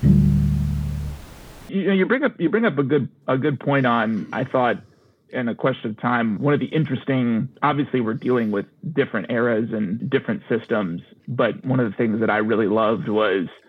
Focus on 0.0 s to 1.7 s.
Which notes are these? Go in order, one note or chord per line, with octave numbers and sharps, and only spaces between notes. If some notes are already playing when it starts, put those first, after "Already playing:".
D1 D2 F3 G3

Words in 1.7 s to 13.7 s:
you know, you bring up you bring up a good a good point on. I thought in a question of time, one of the interesting, obviously, we're dealing with different eras and different systems, but one of the things that I really loved was